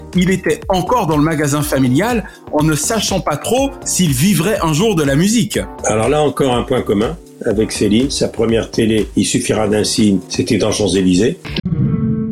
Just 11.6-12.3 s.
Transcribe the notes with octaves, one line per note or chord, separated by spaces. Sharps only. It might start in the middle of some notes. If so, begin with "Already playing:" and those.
F#3
D#3
C3
A3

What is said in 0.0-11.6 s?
il était encore dans le magasin familial en ne sachant pas trop s'il vivrait un jour de la musique. Alors là encore un point commun avec Céline. Sa première télé, Il suffira d'un signe, c'était dans Champs-Élysées.